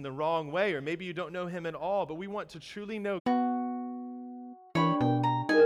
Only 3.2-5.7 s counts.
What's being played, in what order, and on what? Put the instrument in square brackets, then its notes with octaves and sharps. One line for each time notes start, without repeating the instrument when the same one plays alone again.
[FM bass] B3 [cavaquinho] F#4
[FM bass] E3 [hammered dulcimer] D4 G4 [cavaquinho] C#5 B5
[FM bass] B2 [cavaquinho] G5 [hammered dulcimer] C#6
[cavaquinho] A#5
[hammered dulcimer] G3 G#4 A#4 [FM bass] D#4 [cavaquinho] G#5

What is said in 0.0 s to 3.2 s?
the wrong way, or maybe you don't know him at all, but we want to truly know